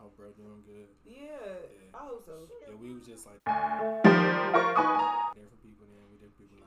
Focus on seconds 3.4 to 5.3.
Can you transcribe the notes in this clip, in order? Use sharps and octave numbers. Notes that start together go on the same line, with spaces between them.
D2 G#5
A3
D#3 F3 G3 G4 A#4 C5
F4 A#4 C5 C#6
D#4 B4 G#5 C#6 D#6
G#5 A#5